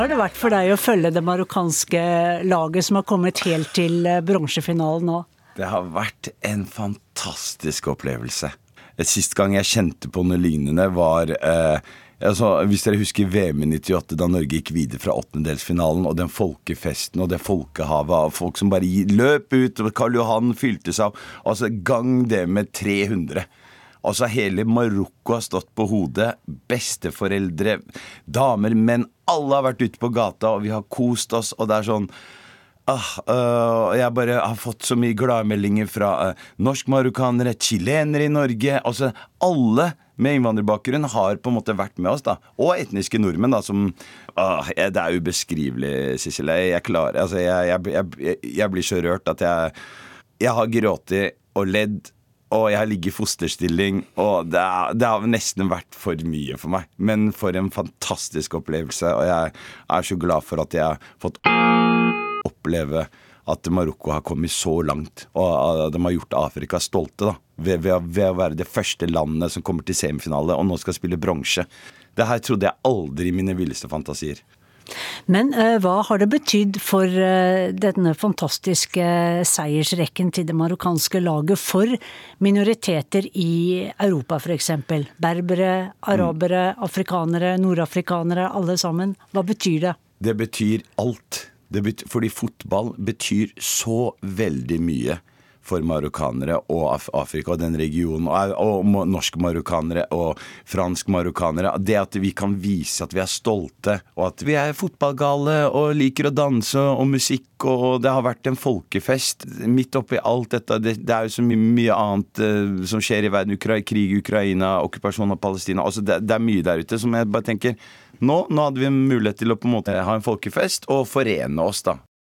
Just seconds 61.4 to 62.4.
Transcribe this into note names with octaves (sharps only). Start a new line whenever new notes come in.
F3 A#3 G#4